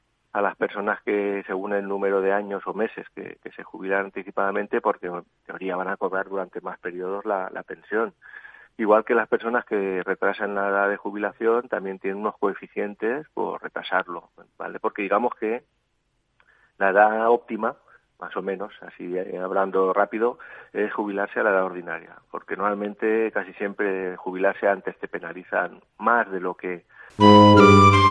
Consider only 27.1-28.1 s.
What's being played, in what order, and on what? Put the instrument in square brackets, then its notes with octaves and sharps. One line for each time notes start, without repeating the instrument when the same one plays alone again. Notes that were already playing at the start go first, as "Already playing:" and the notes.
[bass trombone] G#2 [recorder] B5
[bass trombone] G2 [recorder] F6
[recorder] D6
C6